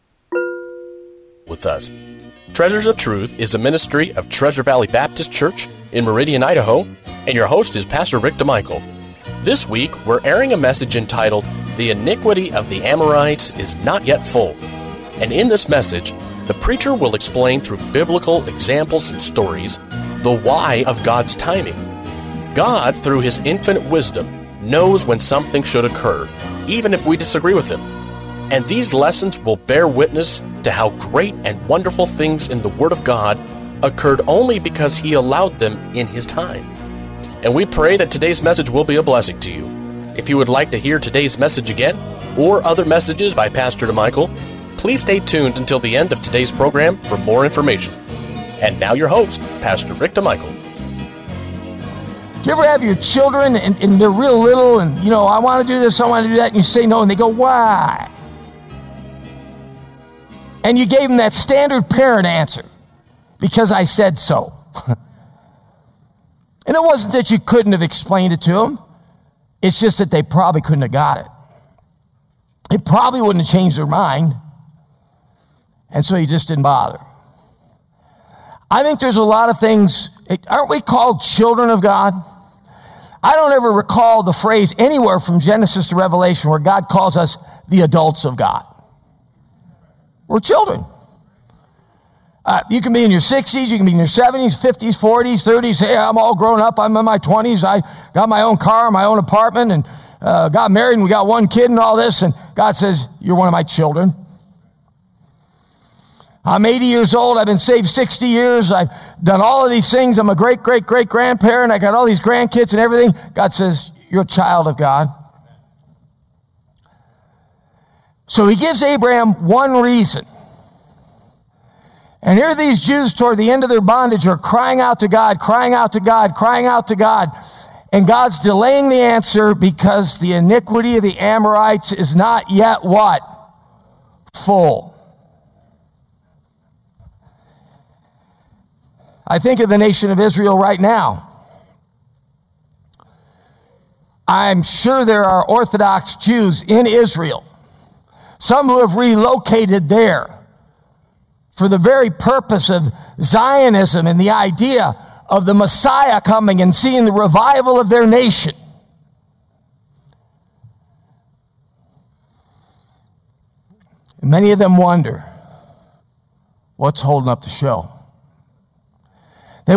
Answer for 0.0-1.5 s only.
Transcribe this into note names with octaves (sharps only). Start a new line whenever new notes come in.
F4 B4